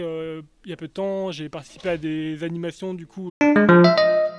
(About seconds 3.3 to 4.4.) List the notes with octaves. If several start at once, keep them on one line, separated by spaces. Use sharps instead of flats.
D4
G#3
F3
E5
D#5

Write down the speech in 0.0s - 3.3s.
euh, il y a peu de temps, j'ai participé à des animations du coup